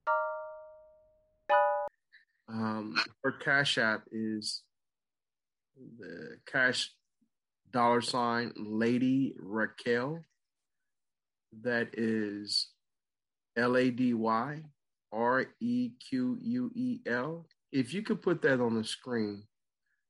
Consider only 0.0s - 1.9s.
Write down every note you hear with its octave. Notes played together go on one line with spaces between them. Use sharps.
D#5 A#5 D6 F6
D5 G#5 B5 D#6 F#6